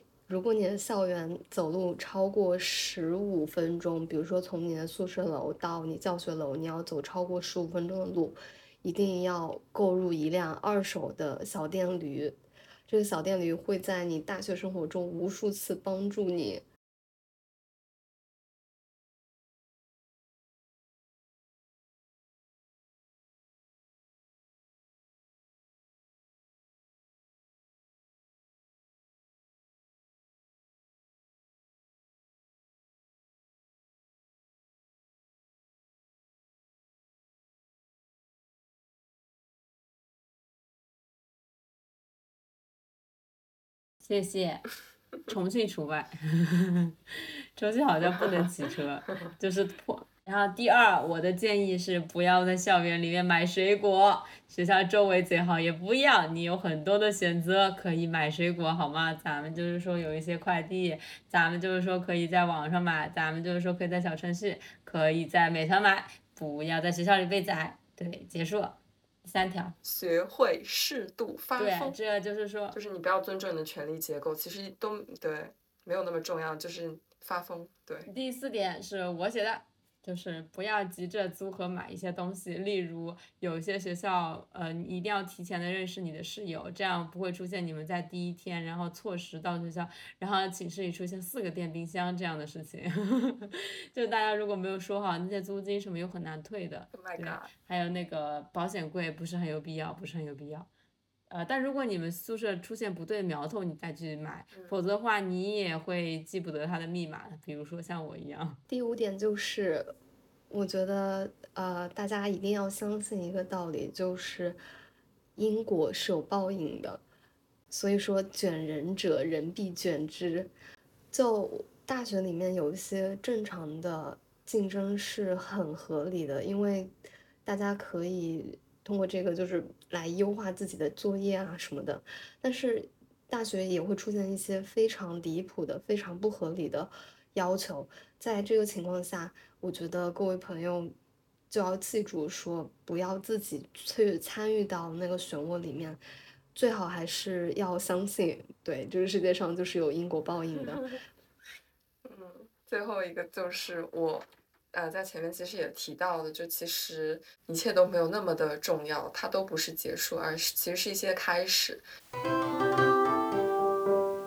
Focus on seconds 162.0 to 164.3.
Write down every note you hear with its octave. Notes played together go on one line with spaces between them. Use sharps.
B3
C4 E4
D4
C4
G4
F4
C4 G4
E4 A4
G3 G4
G3
G3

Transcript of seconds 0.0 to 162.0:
如果你的校园走路超过十五分钟，比如说从你的宿舍楼到你教学楼，你要走超过十五分钟的路，一定要购入一辆二手的小电驴。这个小电驴会在你大学生活中无数次帮助你谢谢，重庆除外，重庆好像不能骑车，就是破。然后第二，我的建议是不要在校园里面买水果，学校周围最好也不要。你有很多的选择可以买水果，好吗？咱们就是说有一些快递，咱们就是说可以在网上买，咱们就是说可以在小程序，可以在美团买，不要在学校里被宰。对，结束。第三条，学会适度发对，疯，这就是说，就是你不要尊重你的权力结构，其实都对没有那么重要，就是发疯。对，第四点是我写的，就是不要急着租和买一些东西，例如有些学校，呃，你一定要提前的认识你的室友，这样不会出现你们在第一天然后错时到学校，然后寝室里出现四个电冰箱这样的事情。就大家如果没有说好，那些租金什么又很难退的，Oh 对 还有那个保险柜不是很有必要，不是很有必要。呃，但如果你们宿舍出现不对苗头，你再去买，否则的话你也会记不得它的密码。比如说像我一样，第五点就是，我觉得呃，大家一定要相信一个道理，就是因果是有报应的。所以说，卷人者人必卷之。就大学里面有一些正常的竞争是很合理的，因为大家可以通过这个就是来优化自己的作业啊什么的。但是大学也会出现一些非常离谱的、非常不合理的要求。在这个情况下，我觉得各位朋友就要记住说，不要自己去参与到那个漩涡里面，最好还是要相信，对这个世界上就是有因果报应的。嗯最后一个就是我，呃，在前面其实也提到的，就其实一切都没有那么的重要，它都不是结束，而是其实是一些开始，